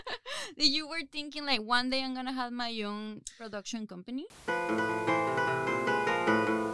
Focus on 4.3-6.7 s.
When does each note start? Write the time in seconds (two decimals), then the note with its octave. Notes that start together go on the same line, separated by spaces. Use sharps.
4.48 F3 B4
4.69 A2
4.78 B4
4.89 F3
5.07 E3 C5
5.27 C3
5.37 B4
5.47 C3
5.67 A#2 C5
5.87 G#3 B4
6.07 F3 A#4
6.27 A2 B4
6.47 A2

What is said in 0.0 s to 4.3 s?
you were thinking like one day I'm gonna have my own production company.